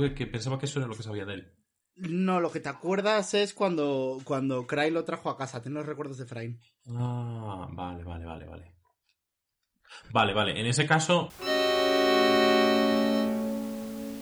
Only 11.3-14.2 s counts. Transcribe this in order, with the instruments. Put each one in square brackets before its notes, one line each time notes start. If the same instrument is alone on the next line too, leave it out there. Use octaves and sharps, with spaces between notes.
[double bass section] A3 C#4 [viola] F#4 G4 [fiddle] D#5 E6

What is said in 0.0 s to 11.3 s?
que, que pensaba que eso era lo que sabía de él. No, lo que te acuerdas es cuando, cuando Cray lo trajo a casa. Tienes los recuerdos de Frain. Ah, vale, vale, vale, vale. Vale, vale. En ese caso,